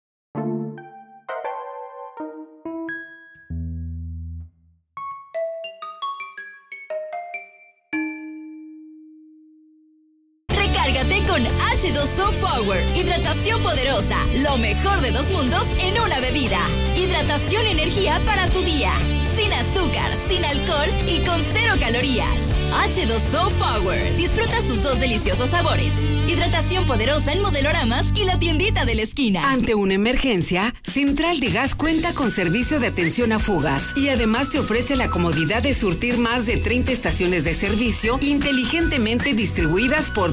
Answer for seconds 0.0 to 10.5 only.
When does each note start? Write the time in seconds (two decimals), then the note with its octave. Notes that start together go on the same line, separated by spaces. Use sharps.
0.35 D3 A3 A#3 F4 A4
0.78 G5
1.29 A#4 C5 D#5 E5 F#5 C6
1.44 B4 C#5 G5 A5 C6
2.17 D#4 A#4
2.65 E4
2.89 G#6
3.50 E2
4.97 C#6
5.35 E5
5.64 F7
5.82 D#6
6.02 C#6
6.20 D7
6.38 G#6
6.72 C#7
6.90 D#5
7.13 F5
7.34 D7
7.93 D#4 D7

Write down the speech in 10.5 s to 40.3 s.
Recárgate con H2O Power. Hidratación poderosa. Lo mejor de dos mundos en una bebida. Hidratación y energía para tu día. Sin azúcar, sin alcohol y con cero calorías. H2O Power. Disfruta sus dos deliciosos sabores. Hidratación poderosa en modeloramas y la tiendita de la esquina. Ante una emergencia, Central de Gas cuenta con servicio de atención a fugas y además te ofrece la comodidad de surtir más de 30 estaciones de servicio inteligentemente distribuidas por